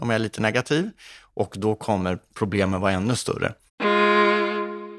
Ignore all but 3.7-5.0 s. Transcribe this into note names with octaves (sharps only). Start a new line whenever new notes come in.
G#3 F4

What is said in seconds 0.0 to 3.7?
om jag är lite negativ. Och då kommer problemen vara ännu större.